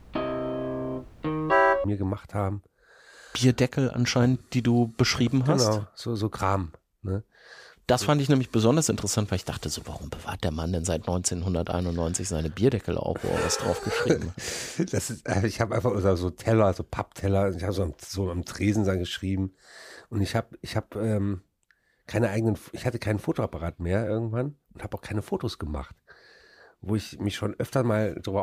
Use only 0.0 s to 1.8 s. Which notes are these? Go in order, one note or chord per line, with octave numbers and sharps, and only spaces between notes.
C3 E4 D#5
D#3
E4 G4 C#5